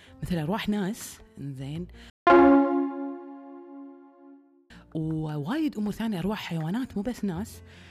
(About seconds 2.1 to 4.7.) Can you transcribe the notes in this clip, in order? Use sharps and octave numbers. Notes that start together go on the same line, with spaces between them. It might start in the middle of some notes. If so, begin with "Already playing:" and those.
C#4 F4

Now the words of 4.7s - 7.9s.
ووايد أمور ثانية أرواح حيوانات مو بس ناس.